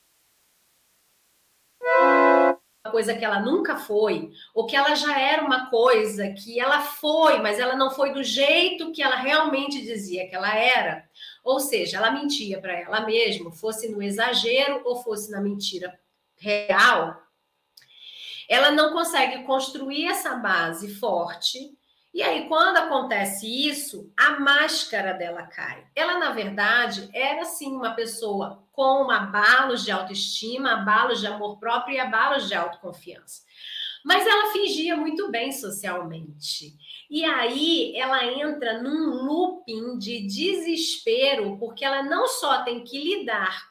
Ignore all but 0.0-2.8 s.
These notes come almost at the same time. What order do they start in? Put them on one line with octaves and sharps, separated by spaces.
B4 E5 C5 F4 C#4